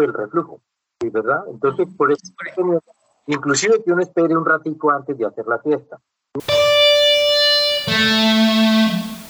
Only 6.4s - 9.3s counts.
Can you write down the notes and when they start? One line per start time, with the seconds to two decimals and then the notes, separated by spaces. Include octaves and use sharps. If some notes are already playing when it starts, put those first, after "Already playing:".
6.49 D5
7.88 A3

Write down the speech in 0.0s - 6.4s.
del reflujo. ¿verdad? Entonces, por eso, inclusive que uno espere un ratico antes de hacer la fiesta.